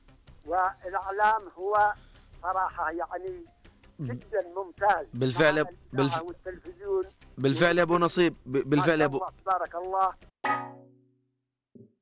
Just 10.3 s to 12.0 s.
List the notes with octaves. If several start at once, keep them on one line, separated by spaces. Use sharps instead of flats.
B2 B3 C#4 D#5 A#5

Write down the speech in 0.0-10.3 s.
والإعلام هو صراحة يعني جدا ممتاز. بالفعل بالف... والتلفزيون. بالفعل يا أبو نصيب بالفعل يا ابو بارك الله.